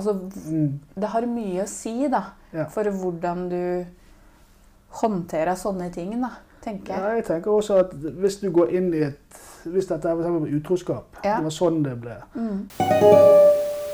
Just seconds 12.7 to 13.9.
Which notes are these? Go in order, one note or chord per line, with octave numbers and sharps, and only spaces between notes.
F#5
D#5
G#4
D5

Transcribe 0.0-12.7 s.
Altså, mm, det har mye å si da, Ja. for hvordan du håndterer sånne ting, da, tenker ja, jeg. Jeg tenker også at hvis du går inn i et Hvis dette er for utroskap, det var sånn det ble, Mm.